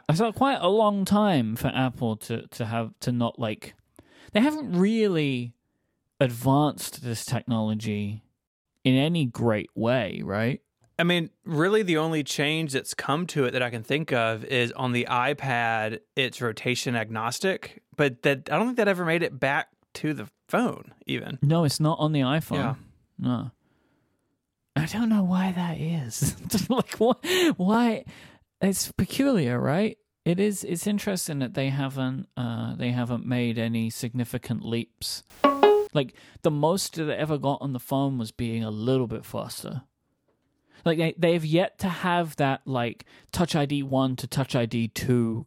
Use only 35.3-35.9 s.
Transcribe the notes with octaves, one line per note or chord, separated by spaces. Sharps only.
C#4
G#4